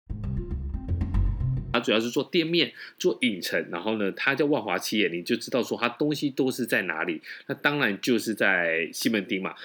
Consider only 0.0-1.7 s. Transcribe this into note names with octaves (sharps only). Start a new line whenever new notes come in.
G#2
C2
F4
C#2
C4
F2
C#4
F#1
A#2
C3
F#2